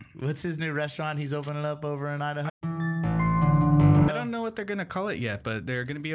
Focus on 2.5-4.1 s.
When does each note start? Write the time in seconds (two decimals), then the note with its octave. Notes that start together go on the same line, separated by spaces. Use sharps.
2.63 E3
2.80 A6
3.03 A1
3.19 C6
3.41 D3
3.61 D3
3.79 G1
3.94 F1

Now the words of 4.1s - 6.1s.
I don't know what they're going to call it yet, but they're going to be